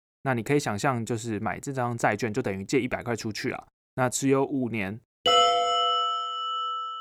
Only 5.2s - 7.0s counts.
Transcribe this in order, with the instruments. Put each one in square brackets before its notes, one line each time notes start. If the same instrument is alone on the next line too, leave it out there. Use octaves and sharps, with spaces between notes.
[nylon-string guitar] B4 F5 [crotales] E6 F#7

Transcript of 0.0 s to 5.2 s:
那你可以想象就是买这张债券就等于借一百块出去啊。那持有五年。